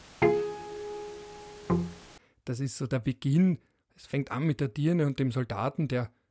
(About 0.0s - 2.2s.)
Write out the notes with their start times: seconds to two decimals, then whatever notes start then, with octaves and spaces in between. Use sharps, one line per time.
0.22 C3 F3 A#3 F4 G#4
1.70 F2 C3 F3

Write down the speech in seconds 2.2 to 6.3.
das ist so der Beginn. Es fängt an mit der Dirne und dem Soldaten, der